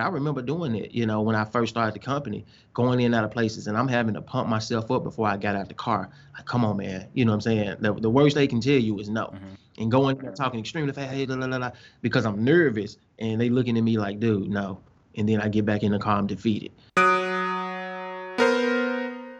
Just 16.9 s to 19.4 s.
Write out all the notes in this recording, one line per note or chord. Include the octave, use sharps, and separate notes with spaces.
F#3 D#6 F#6 D7
B3 A#4 C5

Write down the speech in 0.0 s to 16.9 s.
I remember doing it, you know, when I first started the company, going in and out of places, and I'm having to pump myself up before I got out the car. Like, come on, man. You know what I'm saying? The, the worst they can tell you is no. Mm-hmm. And going and talking extremely fast, hey, la, la, la, because I'm nervous, and they looking at me like, dude, no. And then I get back in the car, I'm defeated.